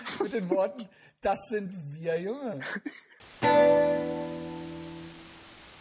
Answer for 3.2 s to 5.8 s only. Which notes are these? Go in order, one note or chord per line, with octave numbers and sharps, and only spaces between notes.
E2 B3 D4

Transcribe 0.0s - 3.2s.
mit den Worten, das sind wir Junge.